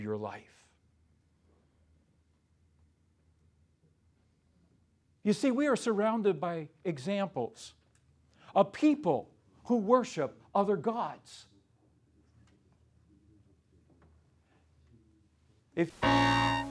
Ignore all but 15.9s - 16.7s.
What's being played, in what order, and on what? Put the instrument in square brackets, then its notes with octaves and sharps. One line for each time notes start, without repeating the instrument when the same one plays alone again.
[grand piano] A#1 [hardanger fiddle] C#4 [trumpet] A#5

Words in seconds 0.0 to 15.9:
your life. You see, we are surrounded by examples of people who worship other gods. If